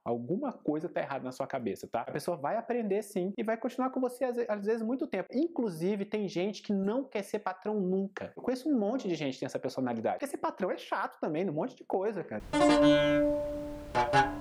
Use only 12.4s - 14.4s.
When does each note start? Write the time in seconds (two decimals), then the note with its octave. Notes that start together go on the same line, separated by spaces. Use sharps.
12.53 D4
12.60 F4
12.69 A#3 D4
12.82 D3
13.95 A#2
14.13 C3